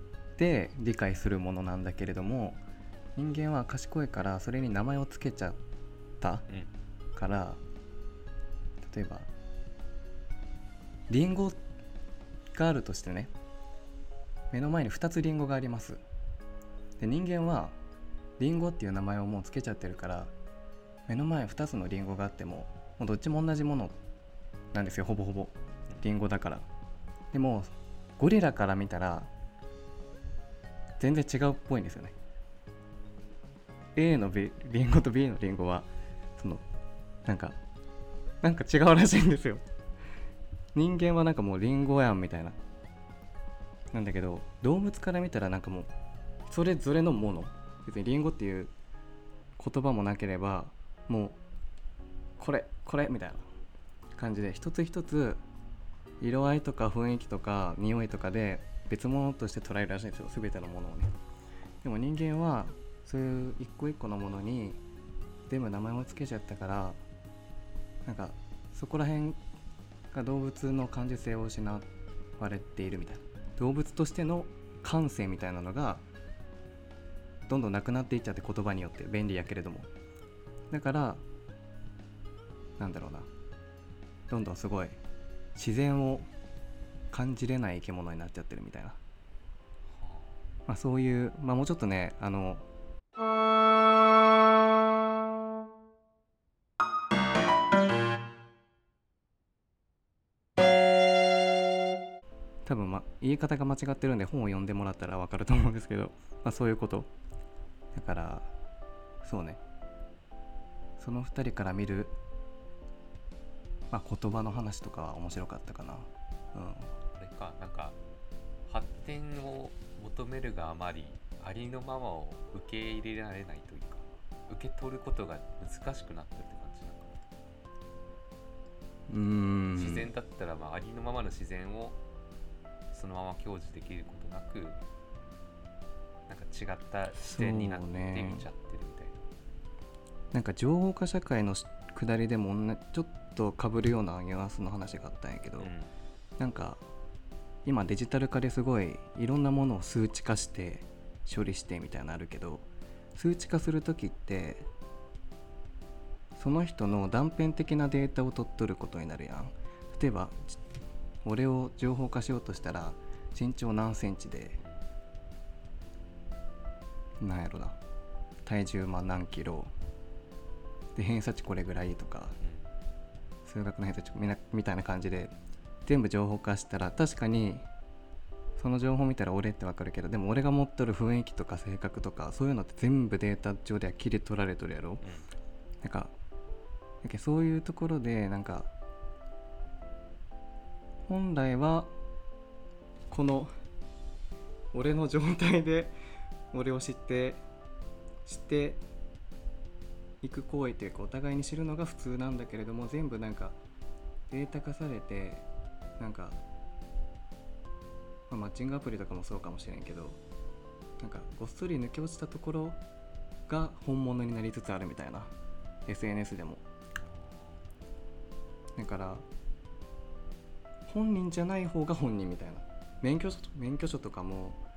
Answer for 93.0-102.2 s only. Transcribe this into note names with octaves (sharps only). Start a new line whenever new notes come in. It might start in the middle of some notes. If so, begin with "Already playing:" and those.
A3 C#6 E6
D#6
C2
A#1
B5
G3
A#2
F#3 F5